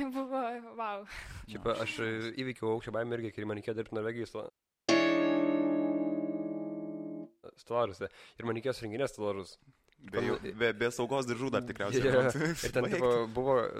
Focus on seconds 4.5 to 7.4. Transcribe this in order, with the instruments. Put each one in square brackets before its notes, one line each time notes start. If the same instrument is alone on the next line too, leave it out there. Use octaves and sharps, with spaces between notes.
[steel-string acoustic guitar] E3 G#3 D4 D#4 C#5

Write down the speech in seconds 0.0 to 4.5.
buvo, wow. Šiaip aš įveikiau aukščio baimę irgi, kai man reikėjo dirbti Norvegijos